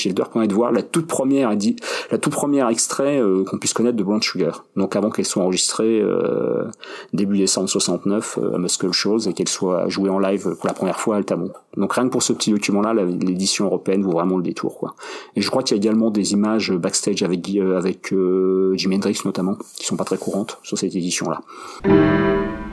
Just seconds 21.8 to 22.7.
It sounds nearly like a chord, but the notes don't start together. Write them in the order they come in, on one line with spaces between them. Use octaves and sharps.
G3 D#3 A2